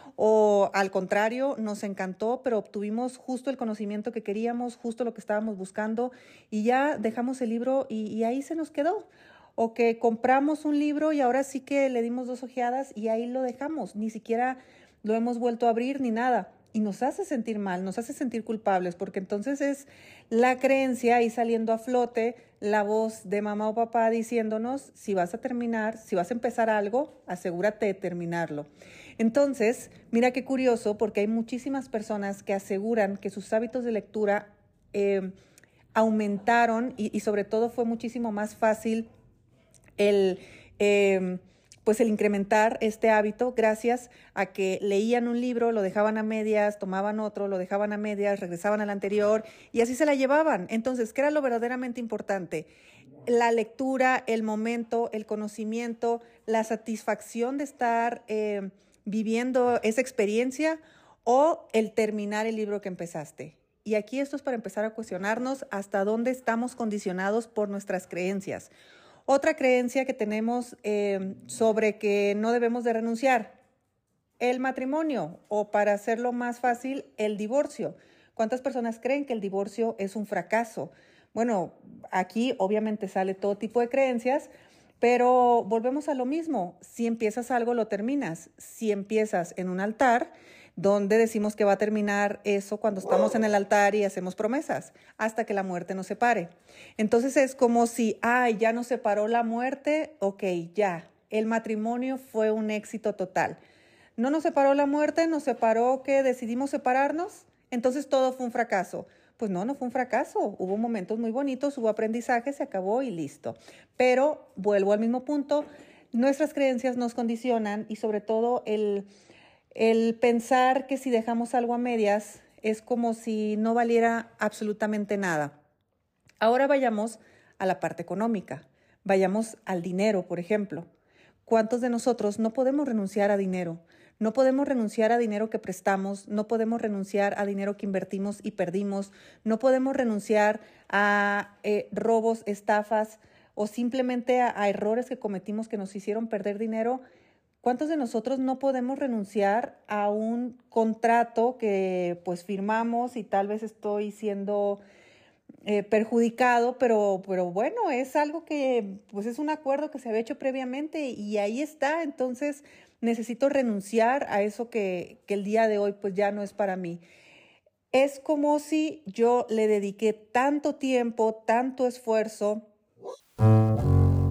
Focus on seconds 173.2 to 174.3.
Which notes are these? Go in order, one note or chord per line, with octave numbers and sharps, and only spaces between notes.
A2
F#1 F#2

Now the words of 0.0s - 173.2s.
o al contrario, nos encantó, pero obtuvimos justo el conocimiento que queríamos, justo lo que estábamos buscando y ya dejamos el libro y, y ahí se nos quedó o que compramos un libro y ahora sí que le dimos dos ojeadas y ahí lo dejamos, ni siquiera lo hemos vuelto a abrir ni nada. Y nos hace sentir mal, nos hace sentir culpables, porque entonces es la creencia ahí saliendo a flote, la voz de mamá o papá diciéndonos, si vas a terminar, si vas a empezar algo, asegúrate de terminarlo. Entonces, mira qué curioso, porque hay muchísimas personas que aseguran que sus hábitos de lectura eh, aumentaron y, y sobre todo fue muchísimo más fácil el, em, pues el incrementar este hábito gracias a que leían un libro, lo dejaban a medias, tomaban otro, lo dejaban a medias, regresaban al anterior y así se la llevaban. Entonces, ¿qué era lo verdaderamente importante? La lectura, el momento, el conocimiento, la satisfacción de estar em, viviendo esa experiencia o el terminar el libro que empezaste. Y aquí esto es para empezar a cuestionarnos hasta dónde estamos condicionados por nuestras creencias. Otra creencia que tenemos eh, sobre que no debemos de renunciar, el matrimonio o para hacerlo más fácil, el divorcio. ¿Cuántas personas creen que el divorcio es un fracaso? Bueno, aquí obviamente sale todo tipo de creencias, pero volvemos a lo mismo. Si empiezas algo, lo terminas. Si empiezas en un altar, donde decimos que va a terminar eso cuando estamos en el altar y hacemos promesas, hasta que la muerte nos separe. Entonces es como si, ay, ya nos separó la muerte, ok, ya, el matrimonio fue un éxito total. No nos separó la muerte, nos separó que decidimos separarnos, entonces todo fue un fracaso. Pues no, no fue un fracaso. Hubo momentos muy bonitos, hubo aprendizaje, se acabó y listo. Pero vuelvo al mismo punto, nuestras creencias nos condicionan y sobre todo el el pensar que si dejamos algo a medias es como si no valiera absolutamente nada. Ahora vayamos a la parte económica, vayamos al dinero, por ejemplo. ¿Cuántos de nosotros no podemos renunciar a dinero? No podemos renunciar a dinero que prestamos, no podemos renunciar a dinero que invertimos y perdimos, no podemos renunciar a eh, robos, estafas o simplemente a errores que cometimos que nos hicieron perder dinero ¿Cuántos de nosotros no podemos renunciar a un contrato que pues firmamos y tal vez estoy siendo eh, perjudicado, pero, pero bueno, es algo que pues es un acuerdo que se había hecho previamente y ahí está, entonces necesito renunciar a eso que, que el día de hoy pues ya no es para mí. Es como si yo le dediqué tanto tiempo, tanto esfuerzo,